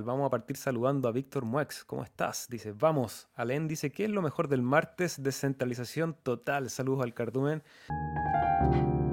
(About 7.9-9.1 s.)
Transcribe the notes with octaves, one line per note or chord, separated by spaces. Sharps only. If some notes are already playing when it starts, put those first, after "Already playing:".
Already playing: D#2 D3 G#5
G#5
G5
F5
G5
D2 C3 F3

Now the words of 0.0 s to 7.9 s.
Vamos a partir saludando a Víctor Muex. ¿Cómo estás? Dice, vamos. Alen dice, ¿qué es lo mejor del martes? Descentralización Total. Saludos al cardumen.